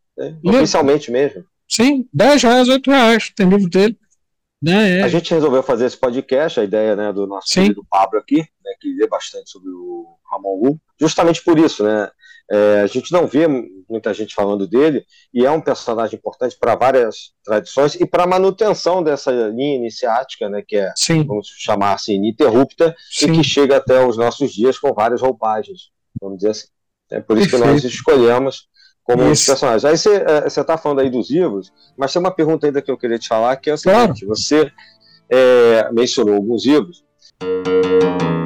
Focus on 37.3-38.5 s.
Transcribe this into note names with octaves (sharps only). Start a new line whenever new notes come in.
F#2
F#2
F#2
F2
E2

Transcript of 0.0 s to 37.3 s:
é, oficialmente mesmo. Sim, 10 reais, 8 reais, tem livro dele. Né, é. A gente resolveu fazer esse podcast, a ideia né, do nosso Sim. querido Pablo aqui, né, que lê bastante sobre o Ramon Wu, justamente por isso, né? É, a gente não vê muita gente falando dele, e é um personagem importante para várias tradições e para a manutenção dessa linha iniciática, né, que é, Sim. vamos chamar assim, ininterrupta, Sim. e que chega até os nossos dias com várias roupagens, vamos dizer assim. É por isso Perfeito. que nós escolhemos como Isso. personagens. Aí você está é, falando aí dos livros, mas tem uma pergunta ainda que eu queria te falar, que é o seguinte, claro. você é, mencionou alguns livros,